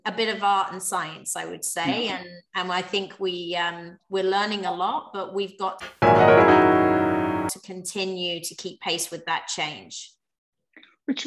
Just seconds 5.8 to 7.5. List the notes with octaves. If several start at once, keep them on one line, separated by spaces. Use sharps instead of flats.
A#1 G#2 D#3 F#3 E5 G#5
D#5 F#5
A#4 C#5
F#2 D#3 F#3 E4 G#4
D#4 F#4